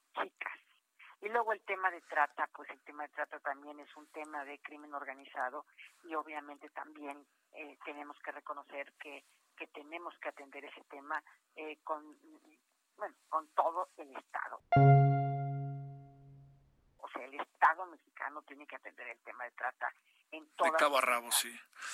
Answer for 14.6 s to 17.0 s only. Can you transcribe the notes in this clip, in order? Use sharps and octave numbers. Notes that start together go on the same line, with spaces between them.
C#3 F5